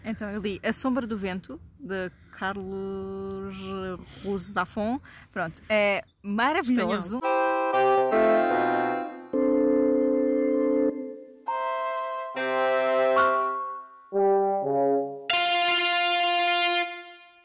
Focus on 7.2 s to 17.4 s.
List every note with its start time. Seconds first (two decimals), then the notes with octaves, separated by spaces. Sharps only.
7.22 E4 G4 C5
7.73 C3 G4
7.97 C3
8.12 A3 C4 D#4 F4
8.50 B2
9.33 C4 D4 A4 C5
11.48 C5 E5 A#5
12.36 C3 C4 G4 E5
13.16 C#6 F6 F#6
14.14 G3
14.63 C#3
15.30 F4 F5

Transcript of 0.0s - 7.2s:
Então eu li A Sombra do Vento, de Carlos Zafon. Pronto, é maravilhoso.